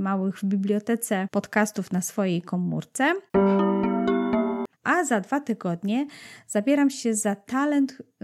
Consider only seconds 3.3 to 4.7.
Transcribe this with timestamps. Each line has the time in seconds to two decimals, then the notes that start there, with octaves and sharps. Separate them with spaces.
3.34 G3 B3
3.59 E4
3.83 B3
4.08 G4
4.33 A#3